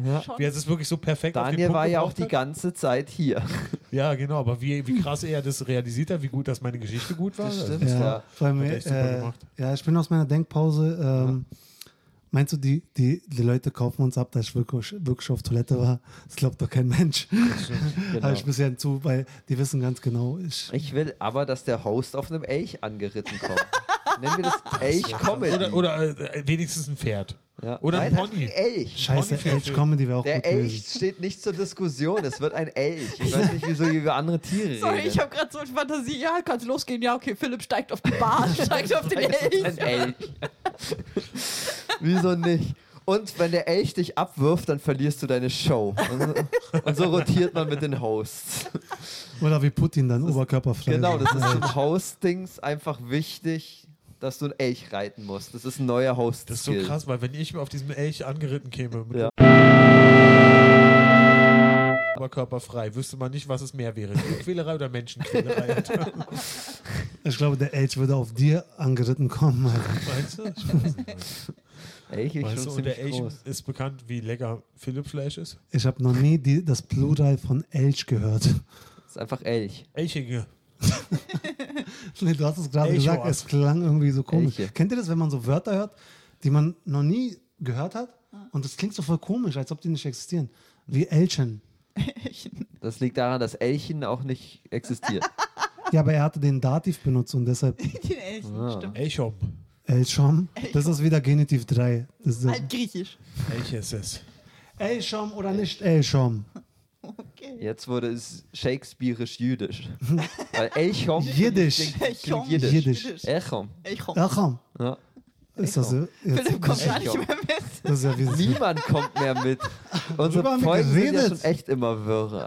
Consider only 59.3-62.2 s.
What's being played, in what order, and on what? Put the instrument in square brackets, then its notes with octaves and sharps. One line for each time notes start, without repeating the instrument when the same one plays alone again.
[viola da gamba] A2 D#4 G4 [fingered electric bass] C3 E3 [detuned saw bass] A#3 [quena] E5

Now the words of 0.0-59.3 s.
Ja. Wie er es wirklich so perfekt auf den Daniel Punkt war ja auch die ganze Zeit hier. Ja, genau, aber wie, wie krass er das realisiert hat, wie gut, dass meine Geschichte gut war. Das Also, stimmt. Ja, Ja. vor allem, Hat echt super äh, gemacht. ja, ich bin aus meiner Denkpause. Ähm, Meinst du, die, die, die Leute kaufen uns ab, dass ich wirklich, wirklich auf Toilette war? Das glaubt doch kein Mensch. Genau. Habe ich bisher hinzu, weil die wissen ganz genau, ich. Ich will aber, dass der Host auf einem Elch angeritten kommt. Nennen wir das Elch-Comedy. Oder, oder äh, wenigstens ein Pferd. Ja. Oder ein Nein, Pony. einfach ein Elch. Scheiße, Pony- Edge Comedy wäre auch Der gut Elch gewesen. steht nicht zur Diskussion. Es wird ein Elch. Ich weiß nicht, wieso über andere Tiere Sorry, redet. ich habe gerade so eine Fantasie. Ja, kann's losgehen. Ja, okay, Philipp steigt auf die Bahn, steigt auf den ein Elch. Elch. wieso nicht? Und wenn der Elch dich abwirft, dann verlierst du deine Show. Und, und so rotiert man mit den Hosts. Oder wie Putin dann oberkörperfrei. Genau, das ist Ja. zum Hostings einfach wichtig, dass du ein Elch reiten musst. Das ist ein neuer host Das ist so krass, weil wenn ich mir auf diesem Elch angeritten käme, mit Ja.